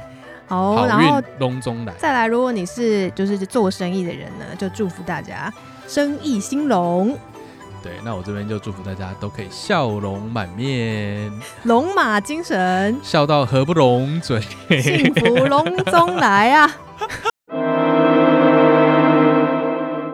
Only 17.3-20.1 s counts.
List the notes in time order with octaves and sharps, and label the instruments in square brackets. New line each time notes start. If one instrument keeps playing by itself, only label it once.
[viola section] D#3 E3 C4 D4 C5 E5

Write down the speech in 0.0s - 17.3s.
好，然后龙中来，再来，如果你是就是做生意的人呢，就祝福大家生意兴隆。对，那我这边就祝福大家都可以笑容满面，龙马精神，笑到合不拢嘴，幸福龙中来啊！